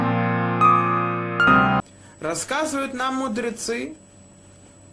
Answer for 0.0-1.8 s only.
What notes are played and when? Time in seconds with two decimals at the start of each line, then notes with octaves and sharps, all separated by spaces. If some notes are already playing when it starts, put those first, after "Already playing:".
Already playing: A#2 F3 C4
0.61 D#6
0.65 D6
1.40 F6
1.47 D2 C3 G3 C4 D#6